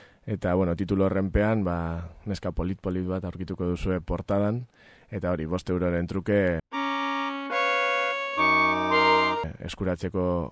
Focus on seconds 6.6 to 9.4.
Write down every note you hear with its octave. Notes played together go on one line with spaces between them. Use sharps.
C#4 A#5 D6
B4 C#5 F5
F#2 D#4 C#6 D6
A#4 A#5 C6